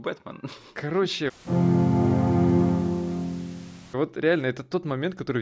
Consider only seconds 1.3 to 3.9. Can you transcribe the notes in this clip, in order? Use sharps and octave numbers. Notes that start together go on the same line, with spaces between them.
F2 G#2 C3 F3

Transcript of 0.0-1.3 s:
Бэтмен. Короче,